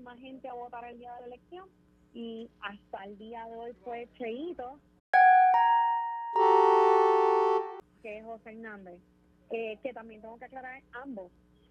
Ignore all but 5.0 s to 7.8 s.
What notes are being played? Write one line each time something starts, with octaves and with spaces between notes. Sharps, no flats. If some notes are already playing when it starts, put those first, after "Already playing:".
F#5 G5 G#6
A#5
F#4 G4 A4 A#5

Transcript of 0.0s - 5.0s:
más gente a votar el día de la elección y hasta el día de hoy fue Cheito,